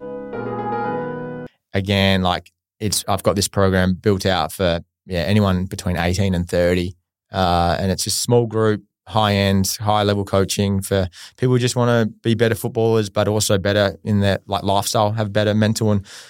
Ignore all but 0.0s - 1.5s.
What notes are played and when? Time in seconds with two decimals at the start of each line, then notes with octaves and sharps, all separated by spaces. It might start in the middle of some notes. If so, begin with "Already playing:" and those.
Already playing: C#3 G#3 D#4 B4
0.33 A#2 G#3 B3 A#4
0.46 G#4
0.59 G#4
0.72 A#4
0.84 D#3 F#3 B3 B4